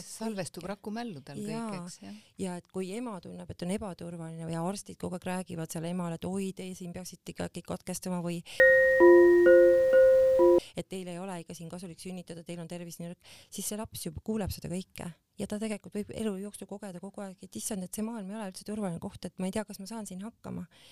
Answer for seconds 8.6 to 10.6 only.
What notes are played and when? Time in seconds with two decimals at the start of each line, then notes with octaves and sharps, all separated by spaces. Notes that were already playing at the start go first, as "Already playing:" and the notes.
Already playing: C5 A#6
9.00 F4
9.46 C5
9.93 C5
10.39 F4